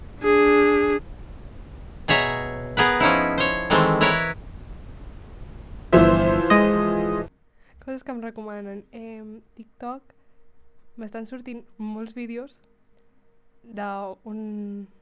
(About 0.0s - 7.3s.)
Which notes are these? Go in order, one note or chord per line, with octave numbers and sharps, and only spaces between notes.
D4 G#4
B2 G#4 C#5 E5 A#5
B3 G#4 A#4 B4
F3 C#4 D#4 E4
C5 C#5
D#3 E3 G#3 A3 C4
E4 A#4 B4 C#5
G1 E3 F3 C5 E5
G#3 D#5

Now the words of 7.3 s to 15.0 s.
coses que em recomanen. Eh, TikTok m'estan sortint molts vídeos d'un